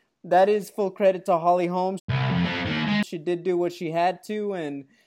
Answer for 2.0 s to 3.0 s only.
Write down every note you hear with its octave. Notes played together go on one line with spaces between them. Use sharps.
C2
F2
C4 A4
D#3 A#3
G#3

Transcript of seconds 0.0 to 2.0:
that is full credit to Holly Holmes.